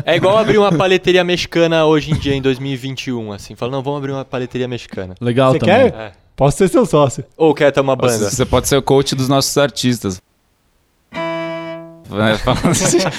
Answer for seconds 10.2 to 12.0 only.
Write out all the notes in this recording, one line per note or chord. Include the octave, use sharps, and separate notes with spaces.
E3 E4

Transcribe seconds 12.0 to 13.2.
né? Assim,